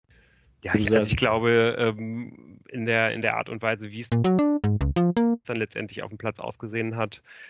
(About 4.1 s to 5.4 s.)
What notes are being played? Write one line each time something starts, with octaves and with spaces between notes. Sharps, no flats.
A#2
F#3
D4
G#2
C#2
F3
A#3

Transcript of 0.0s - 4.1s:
Ja, ich, also ich glaube, ähm, in, der, in der Art und Weise, wie es